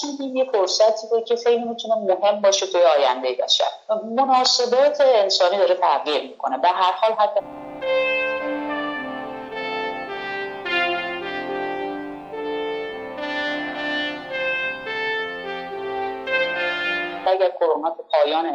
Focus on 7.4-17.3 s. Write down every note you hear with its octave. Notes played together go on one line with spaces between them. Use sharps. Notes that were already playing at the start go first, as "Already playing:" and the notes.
Already playing: D2 C3 F3 D4
D2 D3 A3 C5
G2 D3 A3 D4
D5
D2 C3 A3 C4
A4
G2 D3 F3 A3 C4 A4
D2 C3 G3 G4
A2 F3 C4 F4
F4
F2 C3 F3 A3 D4 G4
G4
F2 D3 G3 D4
G2 D3 F3 D4 A4
A2 G3 C4
D4
F2 D3 A3 C4
D4
D2 C3 F3 C4
C5
D2 C3 G3
A4
F2 F3 C4
G4
A2 A3 C4 G4
A2 F3 D4 C5
F4
G2 F3 D4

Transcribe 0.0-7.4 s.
میدیم یه فرصتی رو که خیلی می‌تونه مهم باشه توی آینده بشر مناسبات انسانی داره تغییر می‌کنه. به هر حال حتی